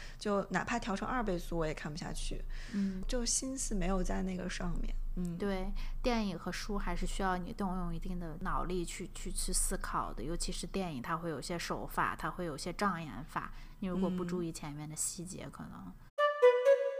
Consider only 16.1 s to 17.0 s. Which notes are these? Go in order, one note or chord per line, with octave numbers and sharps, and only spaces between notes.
D5
B4
C#5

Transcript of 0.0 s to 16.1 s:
就哪怕调成二倍速我也看不下去。嗯，就心思没有在那个上面。嗯，对，电影和书还是需要你动用一定的脑力去去去思考的，尤其是电影，它会有些手法，它会有些障眼法，你如果不注意前面的细节，可能